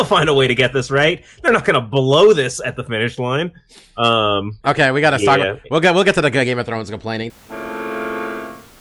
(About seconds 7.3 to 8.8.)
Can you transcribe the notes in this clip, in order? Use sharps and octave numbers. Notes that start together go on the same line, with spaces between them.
F2 A2 C#3 A3 A#3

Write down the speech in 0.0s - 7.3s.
They'll find a way to get this right. They're not going to blow this at the finish line. Um, Okay, we gotta talk. We'll get we'll get to the Game of Thrones complaining.